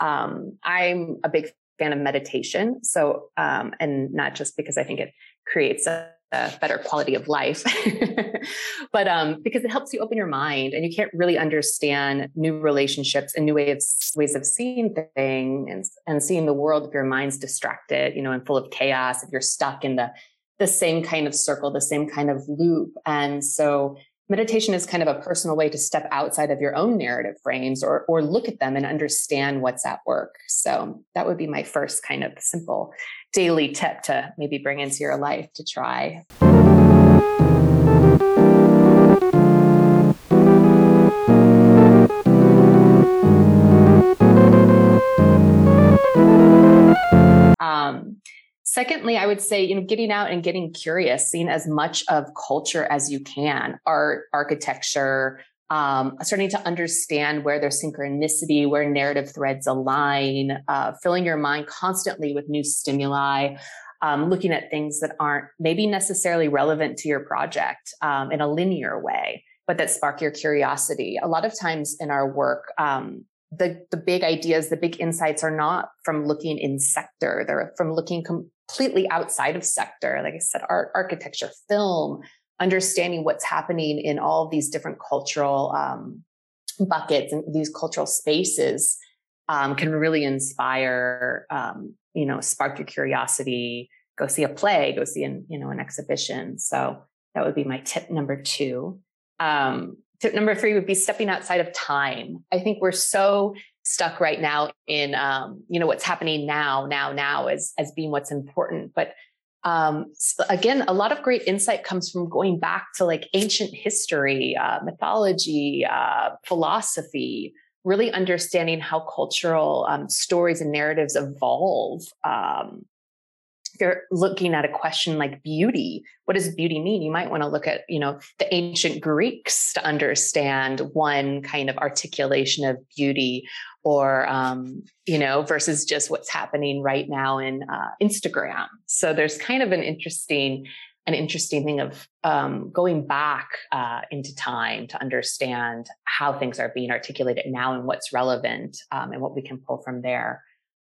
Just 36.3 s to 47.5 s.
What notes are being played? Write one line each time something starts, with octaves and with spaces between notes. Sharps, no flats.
F2 D3 F#3 A3 C5
A#4
G4
G#4
G#4
E2 C3 D#3
A4
G4
G4
E3 G3 A#3 D4
F#4
G4
G4
F#4
D3 F3 G#3 F4
E3 G3 B3 F#4
G4
G#4
A#2 F#3 A#3 D#4
A4
G4
G#4
C3 E3 G3 B3
F#4
F#4
F#4
G2 D#3 G#3
F#4
G4
F#4
A2 F#3 B3 G#4
C5
C5
C5
F#2 D#3 G#3
C#5
D5
C#5
C5
E3 G#3 B3 E4 B4
A4
A#4
B4
C5
F5
F#5
F5
F2 C#3 F3 A3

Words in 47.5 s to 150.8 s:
Um, secondly, I would say, you know, getting out and getting curious, seeing as much of culture as you can, art, architecture, um, starting to understand where there's synchronicity, where narrative threads align, uh, filling your mind constantly with new stimuli um, looking at things that aren't maybe necessarily relevant to your project um, in a linear way, but that spark your curiosity. A lot of times in our work, um, the the big ideas, the big insights are not from looking in sector; they're from looking completely outside of sector. Like I said, art, architecture, film, understanding what's happening in all these different cultural um, buckets and these cultural spaces um, can really inspire um, you know, spark your curiosity, go see a play, go see an, you know, an exhibition. So that would be my tip number two. Um, tip number three would be stepping outside of time. I think we're so stuck right now in, um, you know, what's happening now, now, now as, as being what's important. But, um, again, a lot of great insight comes from going back to like ancient history, uh, mythology, uh, philosophy, really understanding how cultural um, stories and narratives evolve. Um, you're looking at a question like beauty, what does beauty mean? You might want to look at, you know, the ancient Greeks to understand one kind of articulation of beauty or, um, you know, versus just what's happening right now in uh, Instagram. So there's kind of an interesting an interesting thing of um, going back uh, into time to understand how things are being articulated now and what's relevant um, and what we can pull from there.